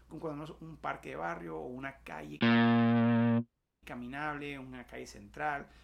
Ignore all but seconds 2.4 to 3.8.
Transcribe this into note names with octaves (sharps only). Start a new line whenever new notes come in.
A#2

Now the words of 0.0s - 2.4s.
con cuando un parque de barrio o una calle